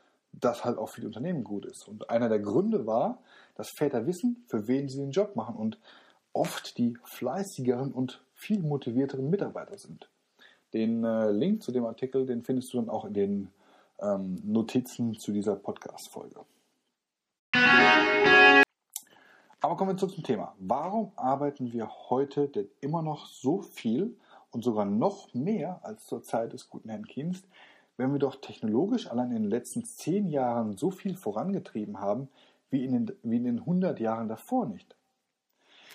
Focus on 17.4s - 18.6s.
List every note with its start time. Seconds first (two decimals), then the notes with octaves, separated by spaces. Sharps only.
17.55 B3
17.67 C#4
17.73 F#4
17.80 D#4 G#4
18.21 G#4
18.26 C#4 F#4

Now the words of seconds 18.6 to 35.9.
Aber kommen wir zurück zum Thema. Warum arbeiten wir heute denn immer noch so viel und sogar noch mehr als zur Zeit des guten Herrn Kienst, wenn wir doch technologisch allein in den letzten zehn Jahren so viel vorangetrieben haben, wie in den, wie in den 100 Jahren davor nicht?